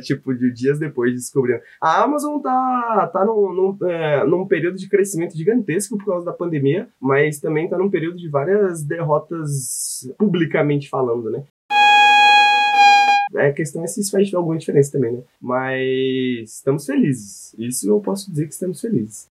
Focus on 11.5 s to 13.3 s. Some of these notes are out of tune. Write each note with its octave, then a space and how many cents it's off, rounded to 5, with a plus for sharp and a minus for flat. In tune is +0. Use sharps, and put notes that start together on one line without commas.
G#5 -10
G#5 -40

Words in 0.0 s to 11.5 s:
Tipo, de dias depois descobrindo. A Amazon tá, tá num, num, é, num período de crescimento gigantesco por causa da pandemia, mas também tá num período de várias derrotas publicamente falando, né?